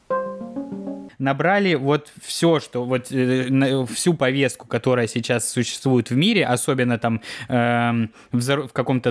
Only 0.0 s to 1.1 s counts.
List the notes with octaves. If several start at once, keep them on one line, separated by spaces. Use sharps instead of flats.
G3 C5
G3
A#3
C#4
G3
C#4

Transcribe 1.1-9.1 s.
набрали вот все, что вот э, всю повестку, которая сейчас существует в мире, особенно там э, в, в каком-то